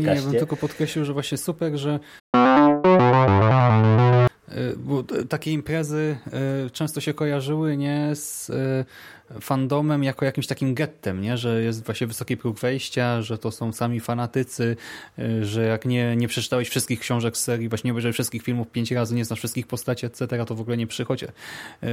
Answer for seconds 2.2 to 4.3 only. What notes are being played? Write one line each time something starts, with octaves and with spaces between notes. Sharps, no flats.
B2
C3
D3
F#3
B2
C3
G2
A2
C3
B2
A2
A2
B2
B2